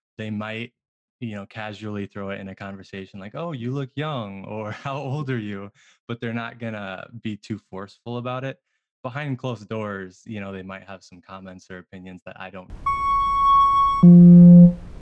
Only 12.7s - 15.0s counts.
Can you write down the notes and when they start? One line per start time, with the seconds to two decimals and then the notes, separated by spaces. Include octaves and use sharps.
12.86 C#6
14.03 F3